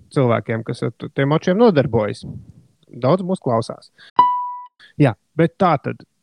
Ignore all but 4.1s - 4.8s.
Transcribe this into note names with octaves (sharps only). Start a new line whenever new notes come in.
B5